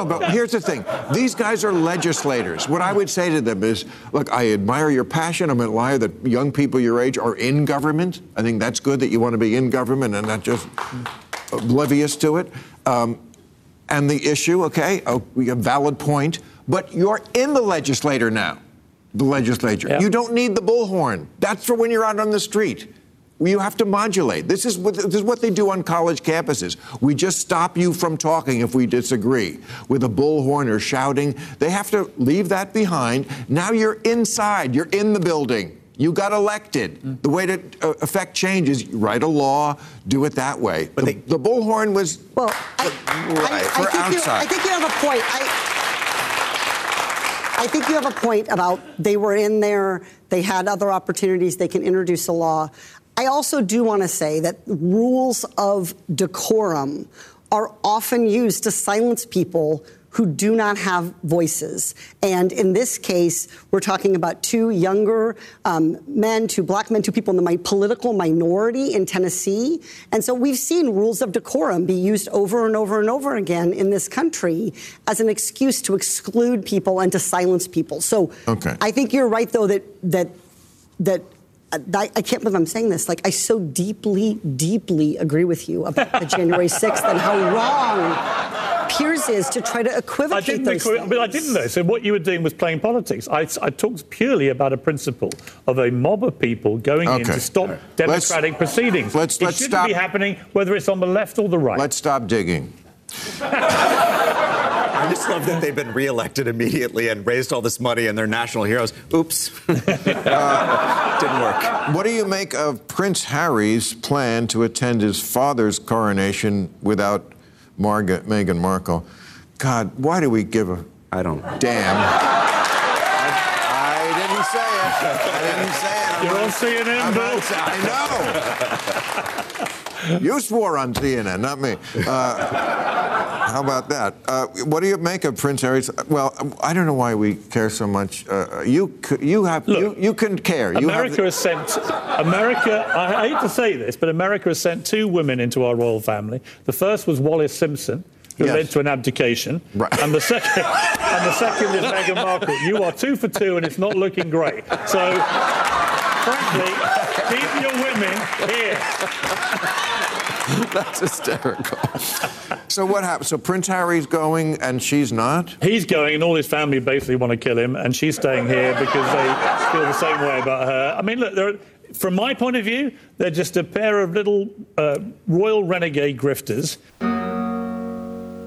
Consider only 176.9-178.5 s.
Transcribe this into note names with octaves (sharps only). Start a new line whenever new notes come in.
F#2 A#3 F#4 D#6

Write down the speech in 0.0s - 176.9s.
No, but here's the thing. These guys are legislators. What I would say to them is, look, I admire your passion. I'm admire that young people your age are in government. I think that's good that you want to be in government and not just oblivious to it. Um, and the issue, okay, oh, we have valid point, but you're in the legislature now, the legislature. You don't need the bullhorn. That's for when you're out on the street. You have to modulate. This is what this is what they do on college campuses. We just stop you from talking if we disagree with a bullhorn or shouting. They have to leave that behind. Now you're inside. You're in the building. You got elected. The way to uh, affect change is write a law, do it that way. the, the bullhorn was well, right I, for think you. I think you have a point. I, think you have a point about they were in there, they had other opportunities, they can introduce a law. I also do want to say that rules of decorum are often used to silence people who do not have voices. And in this case, we're talking about two younger um, men, two black men, two people in the political minority in Tennessee. And so we've seen rules of decorum be used over and over and over again in this country as an excuse to exclude people and to silence people. So Okay. I think you're right, though, that that that. I I can't believe I'm saying this. Like, I so deeply, deeply agree with you about the January 6th and how wrong Piers is to try to equivocate I equivocate didn't, those agree, things. but I didn't though. So what you were doing was playing politics. I, I talked purely about a principle of a mob of people going in to stop democratic proceedings. let's- it let's shouldn't stop. be happening whether it's on the left or the right. Let's stop digging. I just love that they've been reelected immediately and raised all this money and they're national heroes. Oops. Uh, didn't work. What do you make of Prince Harry's plan to attend his father's coronation without Marga- Meghan Markle? God, why do we give a I don't damn? I, I didn't say it. I didn't say it. I'm You're on not- CNN, I'm Bill. I know. You swore on CNN, not me. Uh, how about that? Uh, what do you make of Prince Harry's? Well, I don't know why we care so much. Uh, you you have you, you can care. You have America has sent America. I hate to say this, but America has sent two women into our royal family. The first was Wallis Simpson, who Yes. led to an abdication, Right. and the second, and the second is Meghan Markle. You are two for two, and it's not looking great. So, frankly, keep your here. That's hysterical. so what happens? So Prince Harry's going and she's not? He's going, and all his family basically want to kill him, and she's staying here because they feel the same way about her. I mean, look, they're, from my point of view, they're just a pair of little uh, royal renegade grifters